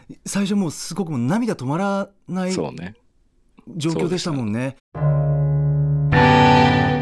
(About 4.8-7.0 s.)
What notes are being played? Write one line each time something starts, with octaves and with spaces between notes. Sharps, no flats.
C#2 D3
F#2 A2 B3 D4 G4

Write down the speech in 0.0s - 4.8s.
最初もうすごくもう涙止まらないそうね。状況でしたもんね。